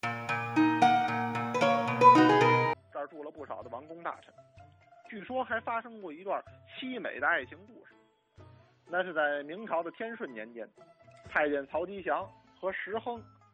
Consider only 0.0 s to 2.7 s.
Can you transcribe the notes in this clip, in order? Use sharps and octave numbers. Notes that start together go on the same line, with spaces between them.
A#2
A#2
D#4
A#3 F#5
A#2
A#2
B4
A#3 C#5
B2
B4
D#4 F#4
G#4
B2 A#4